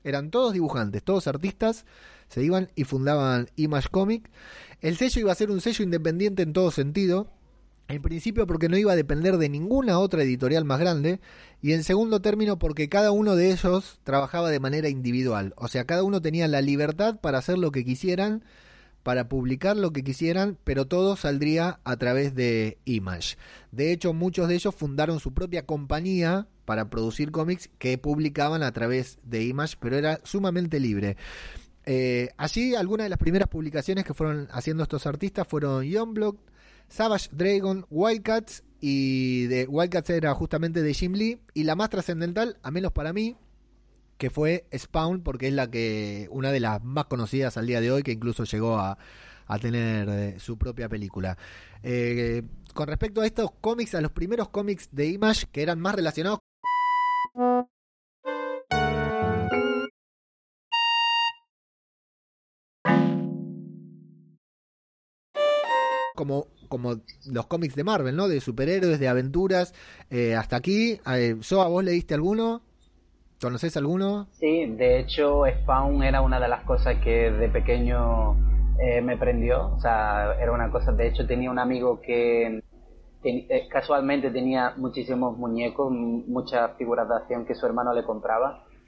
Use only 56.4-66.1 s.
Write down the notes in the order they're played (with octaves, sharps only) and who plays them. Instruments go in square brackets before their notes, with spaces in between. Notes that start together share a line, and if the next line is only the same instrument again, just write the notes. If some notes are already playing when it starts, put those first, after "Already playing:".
[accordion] B5
B3
[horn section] D4 B4 C5
[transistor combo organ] D2 A#4 [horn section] G#3 A3 [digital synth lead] F#5
[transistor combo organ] F2 G#2
[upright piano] B3 G#4 C#7 [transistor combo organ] C4 F6
[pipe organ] A#5
[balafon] D#3 F#3 G3 A3 C4 F4
[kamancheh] D5
C5 A#5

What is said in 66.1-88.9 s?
como, como los cómics de Marvel, ¿no? De superhéroes, de aventuras. Eh, hasta aquí, ¿yo a vos leíste alguno? ¿Conoces alguno? Sí, de hecho Spawn era una de las cosas que de pequeño me prendió. O sea, era una cosa, de hecho tenía un amigo que eh, casualmente tenía muchísimos muñecos, muchas figuras de acción que su hermano le compraba.